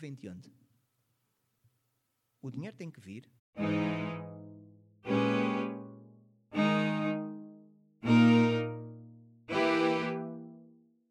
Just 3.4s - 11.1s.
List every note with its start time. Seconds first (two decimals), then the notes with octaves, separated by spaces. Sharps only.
3.58 G#2 E3 G#3 D#4
5.06 A#2 G#3 C#4 G4 B4
6.54 D#3 G#3 D#4
8.02 A#2 A#3 D#4 A#4
9.51 E3 A#3 E4 G4 B4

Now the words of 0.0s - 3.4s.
vem de onde? O dinheiro tem que vir